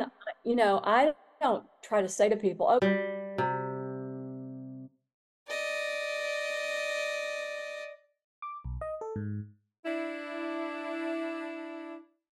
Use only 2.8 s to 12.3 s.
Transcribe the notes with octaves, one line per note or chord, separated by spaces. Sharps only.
G3
C3
D5 D#5
D6
B1
D#5
A4
G#2
D4 E4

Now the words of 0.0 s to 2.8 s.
not- you know, I don't try to say to people, oh,